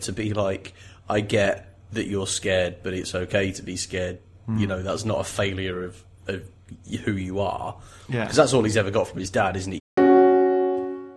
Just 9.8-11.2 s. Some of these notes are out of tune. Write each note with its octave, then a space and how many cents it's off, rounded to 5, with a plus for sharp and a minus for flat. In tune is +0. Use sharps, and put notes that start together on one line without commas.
C#4 +0 F#4 +5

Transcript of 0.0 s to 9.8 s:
to be like, I get that you're scared, but it's okay to be scared. Mm. You know, that's not a failure of, of who you are. Yeah. Because that's all he's ever got from his dad, isn't it?